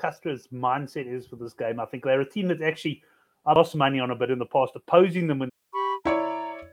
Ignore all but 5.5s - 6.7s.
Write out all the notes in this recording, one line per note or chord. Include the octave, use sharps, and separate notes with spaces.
G4 B5 C#6
E4 C#5 D5 A#5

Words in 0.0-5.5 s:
Castres's mindset is for this game. I think they're a team that's actually I lost money on a bit in the past, opposing them when